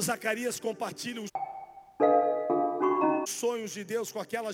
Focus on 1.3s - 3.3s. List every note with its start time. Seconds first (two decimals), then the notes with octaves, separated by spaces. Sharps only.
1.35 G5
2.00 D4 A4 B4 D#5 F5
2.50 D4 F4 G#4 A4 F5
2.80 C#4 D4 F#4 B5 C#6
3.01 C#4 D#4 D#5 A#5